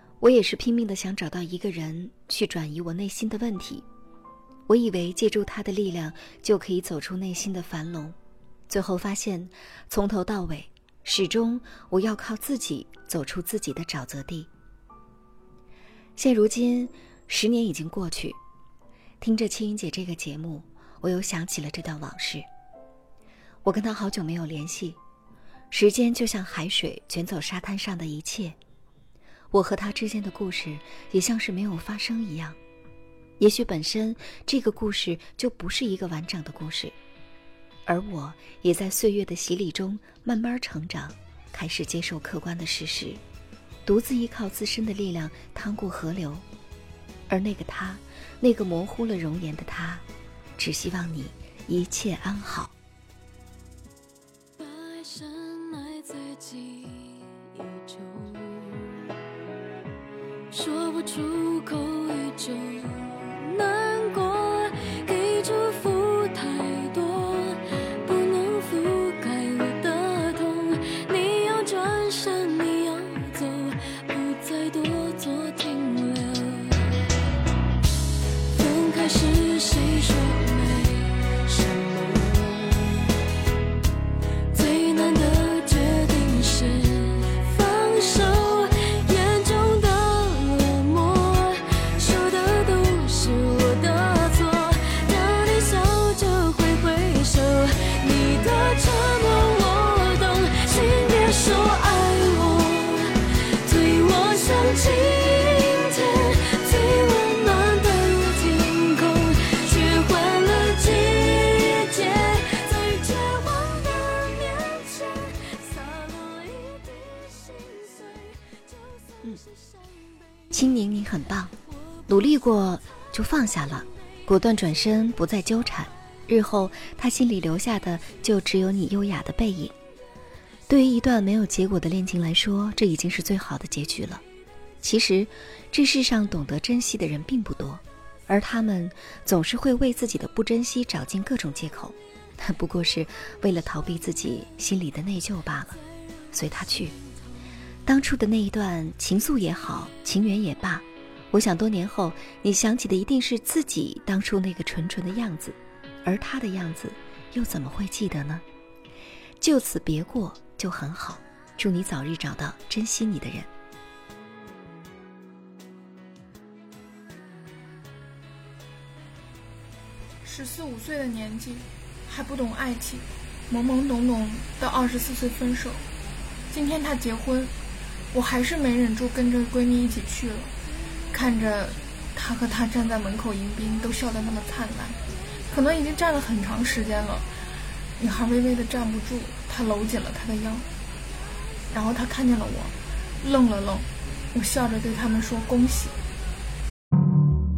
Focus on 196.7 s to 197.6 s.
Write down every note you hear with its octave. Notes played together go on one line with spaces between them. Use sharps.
D3 F#3
D3
D2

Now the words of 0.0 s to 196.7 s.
我也是拼命的想找到一个人去转移我内心的问题。我以为借助他的力量就可以走出内心的樊笼。最后发现，从头到尾，始终我要靠自己走出自己的沼泽地。现如今，十年已经过去，听着青云姐这个节目，我又想起了这段往事。我跟他好久没有联系，时间就像海水卷走沙滩上的一切，我和他之间的故事也像是没有发生一样。也许本身这个故事就不是一个完整的故事。而我也在岁月的洗礼中慢慢成长，开始接受客观的事实，独自依靠自身的力量趟过河流。而那个他，那个模糊了容颜的他，只希望你一切安好。说不出口一种。青柠，你很棒，努力过就放下了，果断转身不再纠缠，日后他心里留下的就只有你优雅的背影。对于一段没有结果的恋情来说，这已经是最好的结局了。其实，这世上懂得珍惜的人并不多，而他们总是会为自己的不珍惜找尽各种借口，不过是为了逃避自己心里的内疚罢了。随他去。当初的那一段情愫也好，情缘也罢，我想多年后你想起的一定是自己当初那个纯纯的样子，而他的样子又怎么会记得呢？就此别过就很好，祝你早日找到珍惜你的人。十四五岁的年纪，还不懂爱情，懵懵懂懂到二十四岁分手，今天他结婚。我还是没忍住，跟着闺蜜一起去了。看着她和他站在门口迎宾，都笑得那么灿烂，可能已经站了很长时间了。女孩微微的站不住，她搂紧了他的腰。然后他看见了我，愣了愣。我笑着对他们说：“恭喜。”